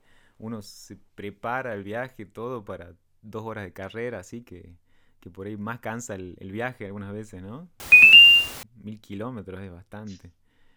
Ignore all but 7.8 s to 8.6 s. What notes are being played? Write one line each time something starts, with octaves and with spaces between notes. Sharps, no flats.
D#7
E7
F7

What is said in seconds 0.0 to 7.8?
uno se prepara el viaje, todo para dos horas de carrera, así que, que por ahí más cansa el, viaje algunas veces, ¿no?